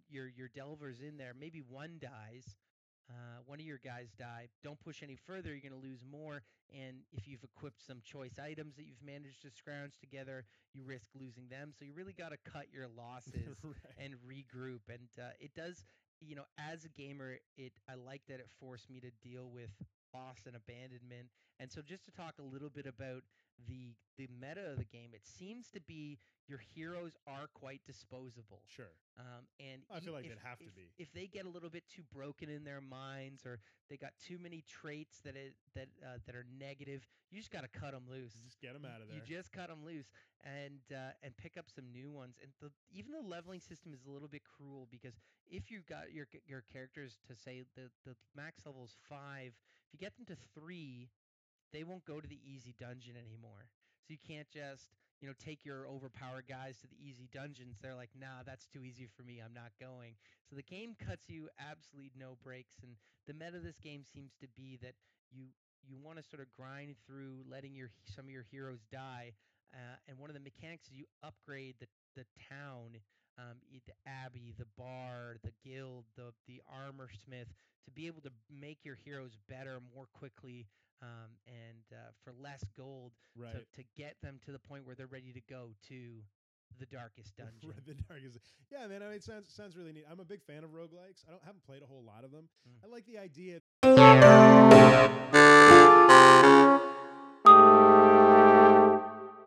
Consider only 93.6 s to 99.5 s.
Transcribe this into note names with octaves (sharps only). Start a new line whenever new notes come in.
C4
C3 A4 C#5
A3 D5
A#1
D3 A4 D6
F4 G#4
C3
C#3 C#4
G#2 A3 G4 D#6